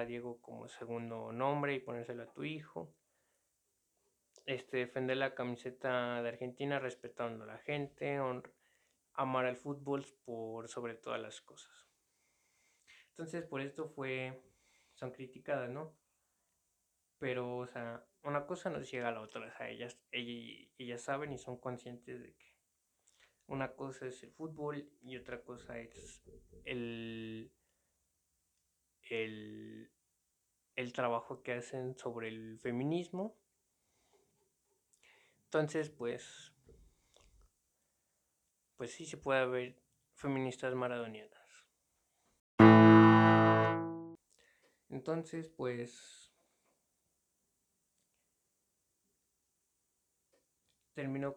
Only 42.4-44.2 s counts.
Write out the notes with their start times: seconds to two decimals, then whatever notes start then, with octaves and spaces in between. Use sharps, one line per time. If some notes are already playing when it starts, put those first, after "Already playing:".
42.60 A2 E3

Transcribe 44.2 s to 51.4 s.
Entonces, pues termino